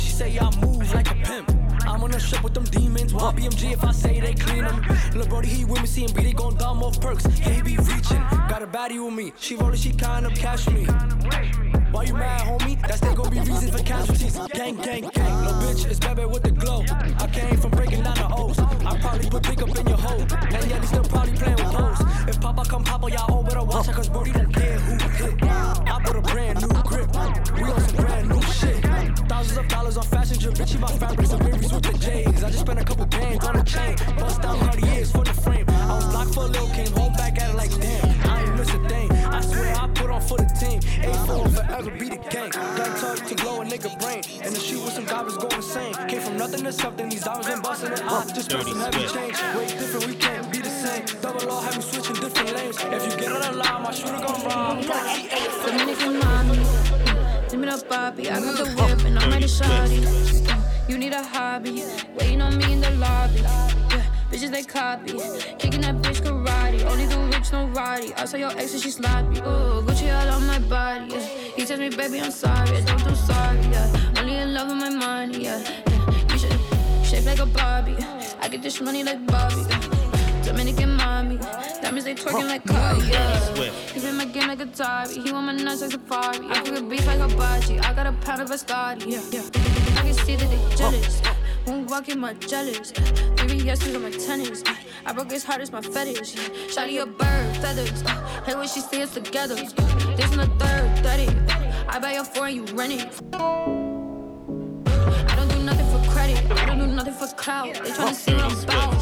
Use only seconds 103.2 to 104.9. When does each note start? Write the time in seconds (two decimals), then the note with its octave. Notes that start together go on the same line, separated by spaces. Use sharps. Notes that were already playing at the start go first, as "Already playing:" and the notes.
Already playing: D#3 F#3 A#3
103.33 F#4
103.39 E4
103.66 C#2 C#3 G#3 C#4
104.48 D#3 G#3 C#4